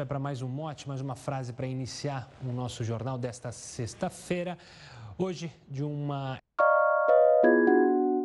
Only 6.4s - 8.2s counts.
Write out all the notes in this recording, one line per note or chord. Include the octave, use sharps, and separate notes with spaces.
D5 D#5 F5 A#5 C#6 F6
B4 C#5 D#5 F5
B3 E4 F4 G#4 G#6
B3 D4 F#4 F#5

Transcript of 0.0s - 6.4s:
para mais um mote, mais uma frase para iniciar o nosso jornal desta sexta-feira. Hoje, de uma